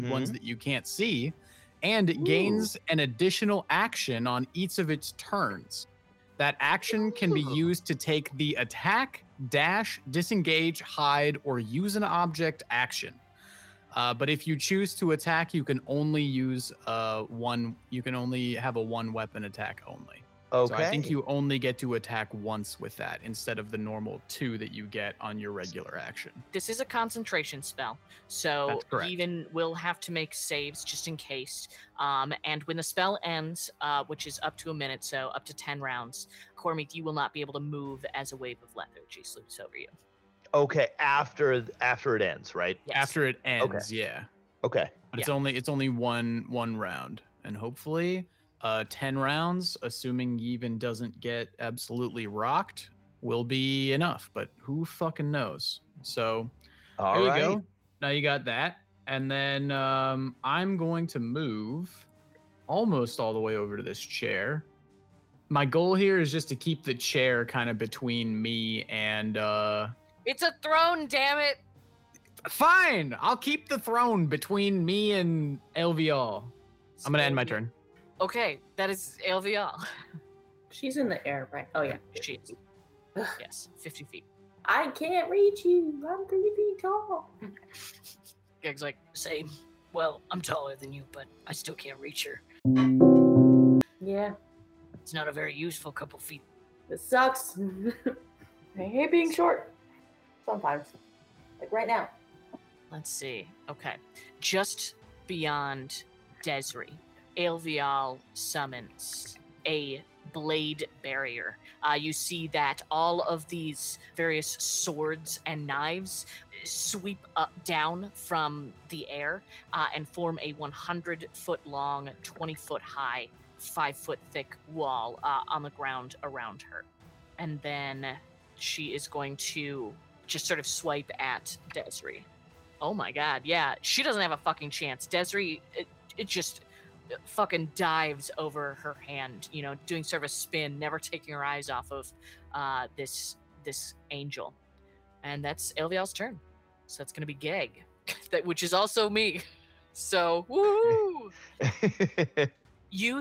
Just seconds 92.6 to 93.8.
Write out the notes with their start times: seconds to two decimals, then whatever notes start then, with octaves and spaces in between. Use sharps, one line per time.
92.65 C3
93.00 E3 C4 F#4 C#5
93.36 C3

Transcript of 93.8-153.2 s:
Yeah, It's not a very useful couple feet. this sucks. I hate being short. Sometimes, like right now. Let's see. Okay. Just beyond Desri, Aelvial summons a blade barrier. Uh, you see that all of these various swords and knives sweep up down from the air uh, and form a 100 foot long, 20 foot high, 5 foot thick wall uh, on the ground around her. And then she is going to just sort of swipe at Desri. Oh my god, yeah. She doesn't have a fucking chance. Desri, it, it just fucking dives over her hand, you know, doing sort of a spin, never taking her eyes off of uh, this this angel. And that's Elvial's turn. So that's gonna be Geg. that which is also me. So woo! you